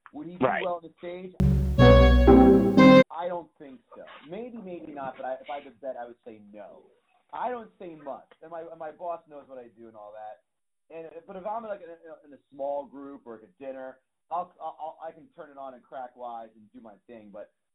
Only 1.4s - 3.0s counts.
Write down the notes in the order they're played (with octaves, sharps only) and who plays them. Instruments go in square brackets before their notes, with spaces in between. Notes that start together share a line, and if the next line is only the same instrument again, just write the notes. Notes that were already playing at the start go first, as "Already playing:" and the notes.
Already playing: [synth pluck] C#2 C#3 F#3
[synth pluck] B1 B2 G3 B3 [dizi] C#5
[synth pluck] A#2 G3 C4 E4 G4
[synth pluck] D#3 G3 C4 [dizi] C5